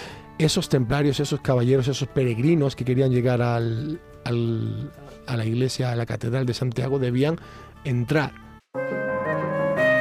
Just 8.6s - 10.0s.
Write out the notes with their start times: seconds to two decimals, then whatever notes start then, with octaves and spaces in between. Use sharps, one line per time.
8.75 C#3 C5
8.91 G#3
9.08 G1
9.25 D#3 D#5
9.33 C#5
9.41 G3 C5
9.49 C#5
9.59 C2
9.76 C3 D#5